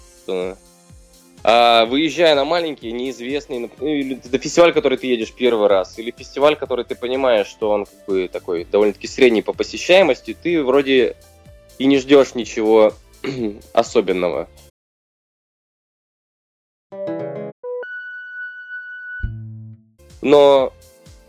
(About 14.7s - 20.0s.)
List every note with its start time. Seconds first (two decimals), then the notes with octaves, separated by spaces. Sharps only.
16.92 G3
17.07 E3
17.19 C#3
17.35 G#3
17.63 B4
17.83 F#6
19.23 A2